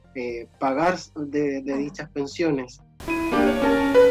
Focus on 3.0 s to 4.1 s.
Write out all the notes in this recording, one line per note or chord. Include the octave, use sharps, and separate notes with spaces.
E4 D#7
A#3 D4 G4
C#5
C#4 A#4 A5
B4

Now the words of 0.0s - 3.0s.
eh, pagar de, dichas pensiones.